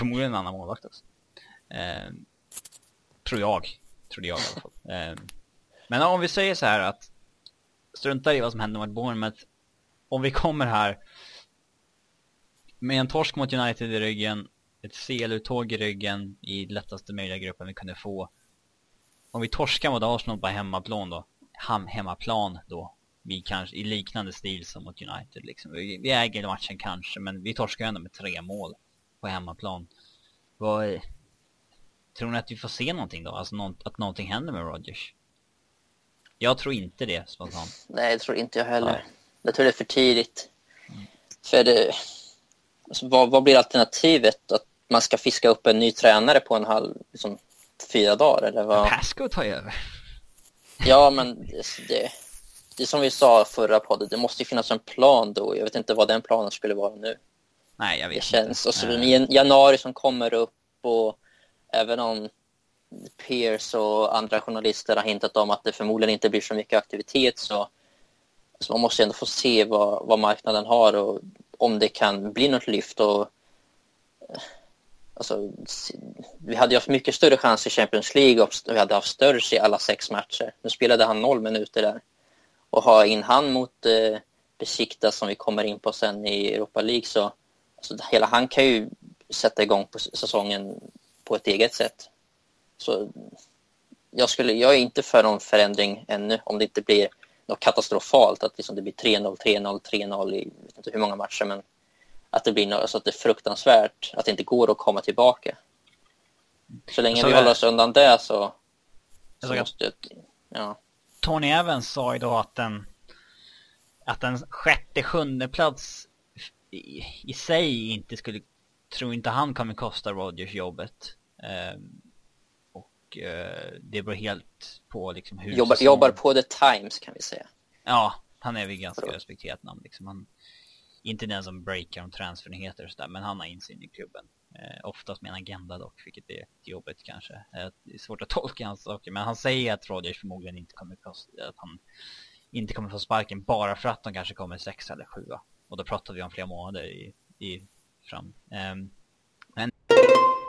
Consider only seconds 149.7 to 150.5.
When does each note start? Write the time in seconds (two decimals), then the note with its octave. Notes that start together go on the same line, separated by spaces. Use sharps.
149.91 A#4
149.97 C5
150.03 B4
150.09 C5
150.15 C6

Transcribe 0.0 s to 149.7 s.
förmodligen en annan målvakt också. Eh, tror jag. Trodde jag i alla fall. Eh, men om vi säger så här att strunta i vad som händer mot Bournemouth. Om vi kommer här med en torsk mot United i ryggen ett CL-uttåg i ryggen i lättaste möjliga gruppen vi kunde få. Om vi torskar mot Arsenal på hemmaplan då, ham hemmaplan då, vi kanske i liknande stil som mot United liksom. Vi, vi äger matchen kanske, men vi torskar ändå med tre mål på hemmaplan. Vad, tror ni att vi får se någonting då? Alltså något, att någonting händer med Rodgers? Jag tror inte det spontant. Nej, det tror inte jag heller. Nej. Jag tror det är för tidigt. Mm. För det, alltså, vad, vad blir alternativet? Att man ska fiska upp en ny tränare på en halv, liksom, fyra dagar eller vad? Pasco tar över. Ja, men det, det, det som vi sa förra podden, det måste ju finnas en plan då. Jag vet inte vad den planen skulle vara nu. Nej, jag vet det känns, inte. Och så i januari som kommer upp och även om Pierce och andra journalister har hintat om att det förmodligen inte blir så mycket aktivitet så, så man måste ändå få se vad, vad marknaden har och om det kan bli något lyft. Och, eh, Alltså, vi hade ju haft mycket större chans i Champions League och vi hade haft större i alla sex matcher. Nu spelade han noll minuter där. Och ha in han mot eh, Besiktas som vi kommer in på sen i Europa League så alltså, hela han kan ju sätta igång på säsongen på ett eget sätt. Så jag, skulle, jag är inte för någon förändring ännu om det inte blir något katastrofalt, att liksom det blir 3-0, 3-0, 3-0 i vet inte hur många matcher men att det blir något, alltså att det är fruktansvärt, att det inte går att komma tillbaka. Så länge vi håller oss undan det så, så måste ja. Tony Evans sa då att en, att en sjätte, sjunde plats i, i sig inte skulle, tror inte han kommer kosta Rodgers jobbet. Eh, och eh, det beror helt på liksom hur... Jobbar, jobbar på The Times kan vi säga. Ja, han är väl ganska respekterat namn liksom. Han, inte den som breakar om transfernyheter och sådär, men han har insyn i klubben. Eh, oftast med en agenda dock, vilket är jobbigt kanske. Eh, det är svårt att tolka hans saker, men han säger att Rodgers förmodligen inte kommer kosta, att han inte kommer få sparken bara för att de kanske kommer sexa eller sjua. Och då pratar vi om flera månader i, i fram. Eh, men